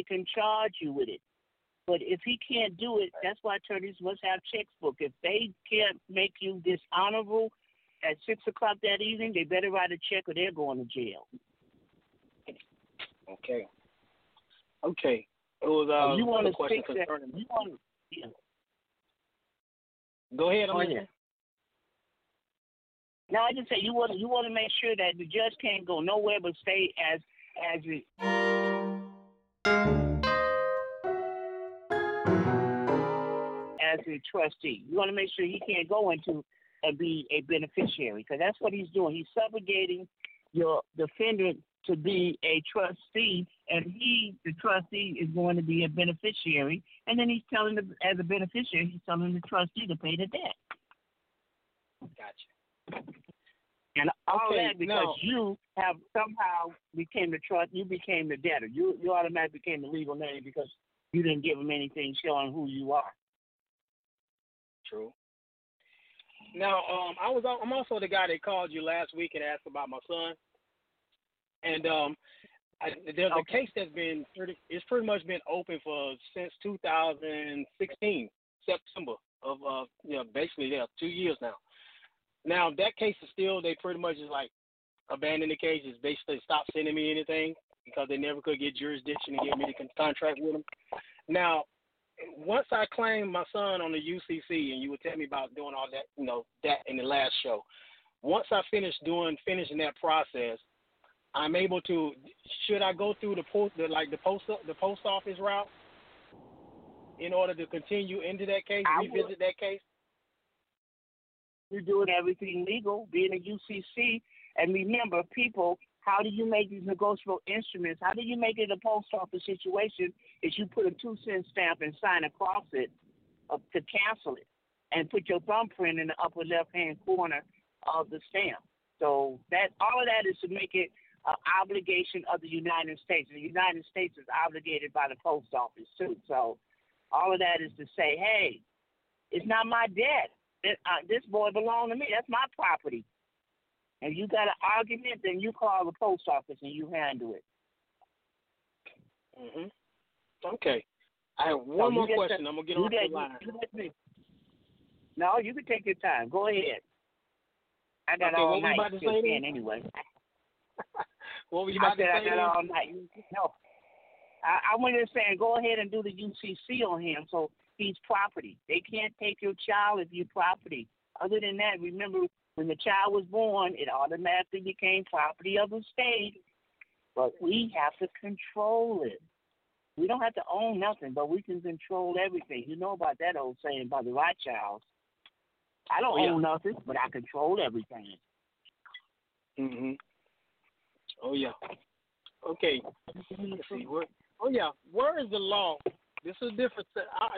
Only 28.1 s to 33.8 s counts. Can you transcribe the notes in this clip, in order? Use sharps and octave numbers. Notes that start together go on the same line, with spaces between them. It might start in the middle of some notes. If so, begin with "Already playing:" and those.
G3 F4 A#4
G#3 F5
D2 D4
C5 D#5
F#4 E5
F4 G#4 G#6
A#2 E3 F#3 E4
B2 F#4
D#3 C4 G#4 A#4 D5 B5